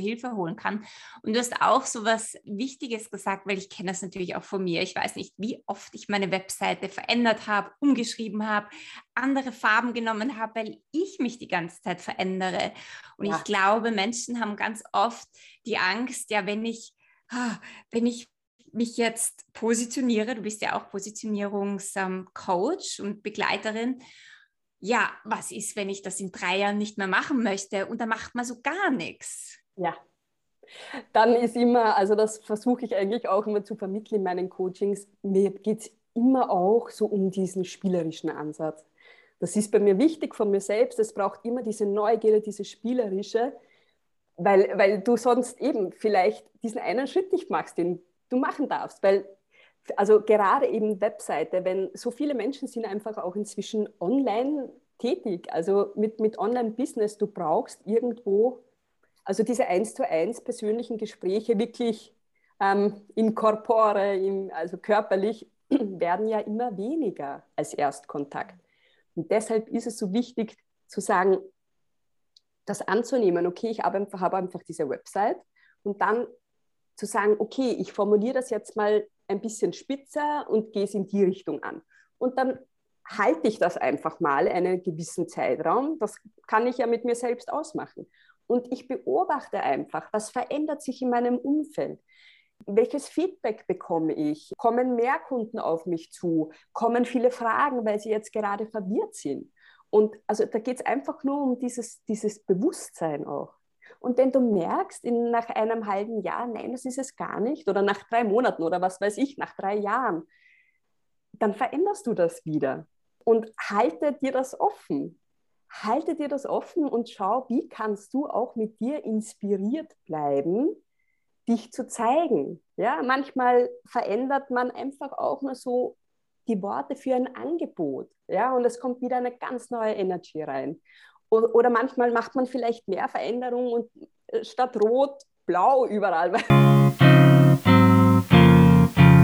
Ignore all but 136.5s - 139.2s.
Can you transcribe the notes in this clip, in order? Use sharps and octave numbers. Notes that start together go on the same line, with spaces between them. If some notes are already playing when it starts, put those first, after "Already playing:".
Already playing: C#3 G#3 C#4 F4
C#3 F3 C4 D#4
G#2 F#3 C4
F2 C#3 F3 A#3 F4
F2 C#3 F3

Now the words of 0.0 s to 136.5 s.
Hilfe holen kann. Und du hast auch so was Wichtiges gesagt, weil ich kenne das natürlich auch von mir. Ich weiß nicht, wie oft ich meine Webseite verändert habe, umgeschrieben habe, andere Farben genommen habe, weil ich mich die ganze Zeit verändere. Und ja. ich glaube, Menschen haben ganz oft die Angst, ja, wenn ich, ah, wenn ich mich jetzt positioniere, du bist ja auch Positionierungscoach und Begleiterin, ja, was ist, wenn ich das in drei Jahren nicht mehr machen möchte und dann macht man so gar nichts? Ja. Dann ist immer, also das versuche ich eigentlich auch immer zu vermitteln in meinen Coachings, mir geht es immer auch so um diesen spielerischen Ansatz. Das ist bei mir wichtig von mir selbst. Es braucht immer diese Neugierde, diese spielerische, weil, weil du sonst eben vielleicht diesen einen Schritt nicht machst, den du machen darfst. Weil also gerade eben Webseite, wenn so viele Menschen sind einfach auch inzwischen online tätig, also mit, mit Online-Business, du brauchst irgendwo, also diese eins zu eins persönlichen Gespräche wirklich ähm, in corpore, in, also körperlich, werden ja immer weniger als Erstkontakt. Und deshalb ist es so wichtig zu sagen, das anzunehmen, okay, ich habe einfach, habe einfach diese Website und dann zu sagen, okay, ich formuliere das jetzt mal ein bisschen spitzer und gehe es in die Richtung an. Und dann halte ich das einfach mal einen gewissen Zeitraum. Das kann ich ja mit mir selbst ausmachen. Und ich beobachte einfach, was verändert sich in meinem Umfeld. Welches Feedback bekomme ich? Kommen mehr Kunden auf mich zu? Kommen viele Fragen, weil sie jetzt gerade verwirrt sind? Und also da geht es einfach nur um dieses, dieses Bewusstsein auch. Und wenn du merkst, in, nach einem halben Jahr, nein, das ist es gar nicht, oder nach drei Monaten oder was weiß ich, nach drei Jahren, dann veränderst du das wieder. Und halte dir das offen. Halte dir das offen und schau, wie kannst du auch mit dir inspiriert bleiben, dich zu zeigen. Ja, manchmal verändert man einfach auch nur so die Worte für ein Angebot. Ja, und es kommt wieder eine ganz neue Energie rein. Oder manchmal macht man vielleicht mehr Veränderungen und äh, statt rot, blau überall.